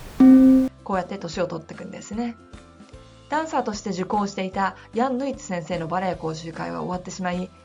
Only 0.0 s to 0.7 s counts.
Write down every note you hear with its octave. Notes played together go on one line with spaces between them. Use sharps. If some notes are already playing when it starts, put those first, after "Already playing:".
C4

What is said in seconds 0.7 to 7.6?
こうやって年を取っていくんですね。ダンサーとして受講していたヤン・ヌイツ先生のバレエ講習会は終わってしまい、